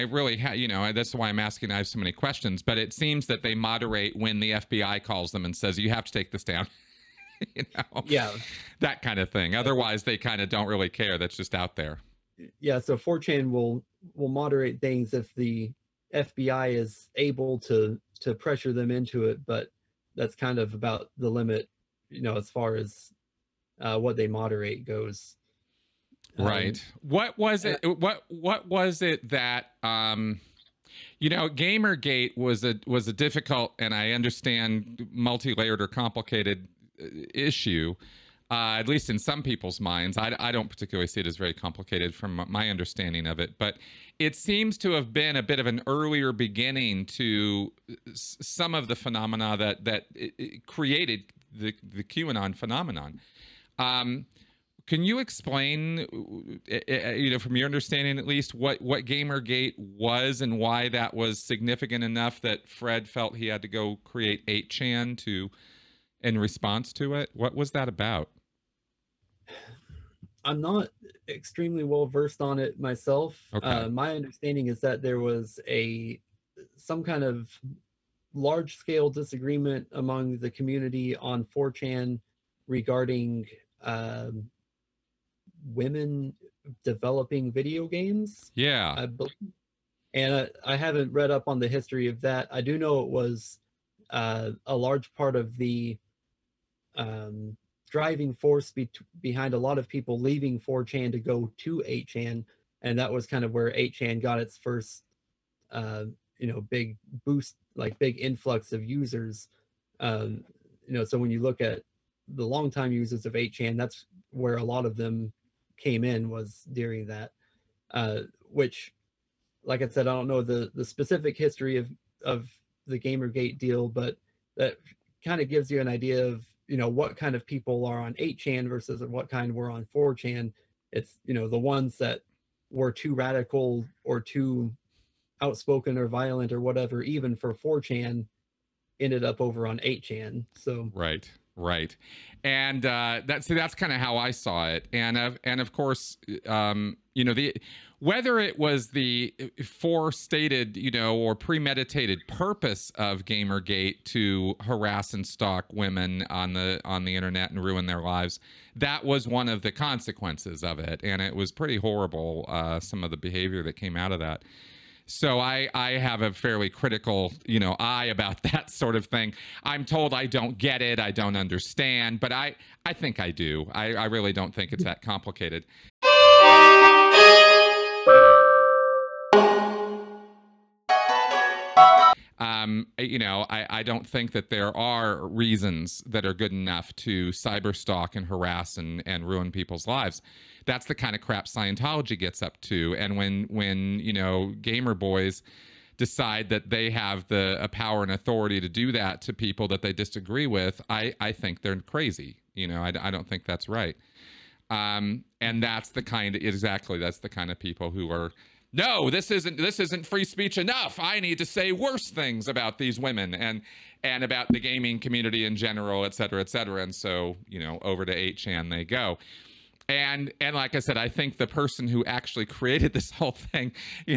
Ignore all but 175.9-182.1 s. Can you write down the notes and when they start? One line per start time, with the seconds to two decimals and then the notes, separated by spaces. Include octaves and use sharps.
176.03 C5 D5
176.41 D#4 G4
177.11 G#4 D#5
178.07 C5 D5 D6 E6 G6
179.33 G#3
180.89 D#5 F#5 G#5 C#6
181.09 B4 A5
181.31 F#4 G4 C#5
181.77 E5 F#5 B5 C#6
181.98 G5 A#5 B5 E6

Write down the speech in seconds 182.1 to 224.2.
Um, you know, I, I, don't think that there are reasons that are good enough to cyberstalk and harass and, and ruin people's lives. That's the kind of crap Scientology gets up to. And when when you know gamer boys decide that they have the power and authority to do that to people that they disagree with, I I think they're crazy. You know, I, I don't think that's right. Um, and that's the kind of exactly that's the kind of people who are no this isn't this isn't free speech enough. I need to say worse things about these women and and about the gaming community in general et cetera et cetera. And so you know over to 8chan they go and and like I said, I think the person who actually created this whole thing, you